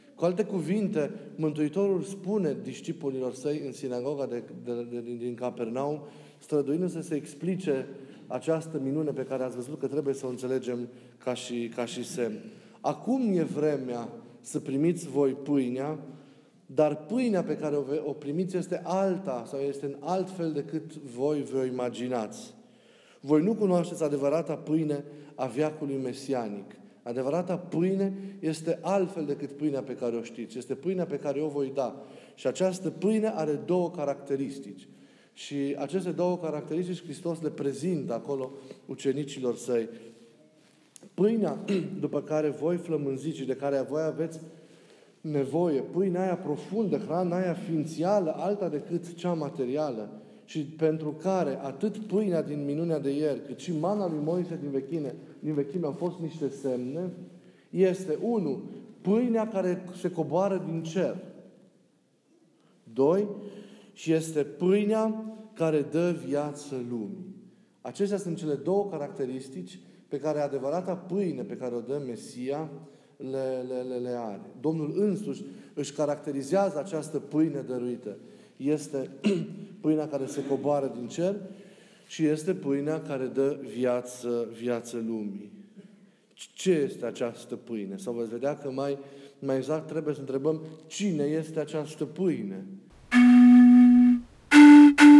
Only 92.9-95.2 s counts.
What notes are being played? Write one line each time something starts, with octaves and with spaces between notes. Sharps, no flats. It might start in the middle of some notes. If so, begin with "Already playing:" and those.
B3
D4
D4